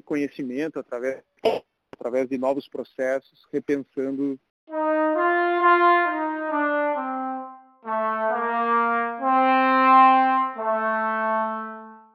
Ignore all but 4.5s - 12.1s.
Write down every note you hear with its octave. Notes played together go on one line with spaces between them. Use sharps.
D#4
F4
F4
D#4
D4
C4
A3
A#3
C4
A3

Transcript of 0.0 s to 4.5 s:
conhecimento, através, através de novos processos, repensando